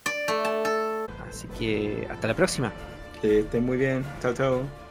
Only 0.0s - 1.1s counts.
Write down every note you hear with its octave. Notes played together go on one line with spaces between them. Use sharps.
D5
A3
A5
A4